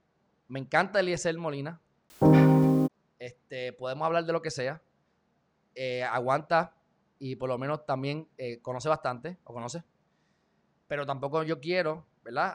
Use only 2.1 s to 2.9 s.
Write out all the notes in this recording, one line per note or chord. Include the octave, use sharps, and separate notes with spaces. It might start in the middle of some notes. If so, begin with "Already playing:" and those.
D#3 G3 C4 D#4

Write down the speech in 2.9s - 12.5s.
Este, podemos hablar de lo que sea. Eh, aguanta y por lo menos también eh, conoce bastante, o conoce. Pero tampoco yo quiero, ¿verdad?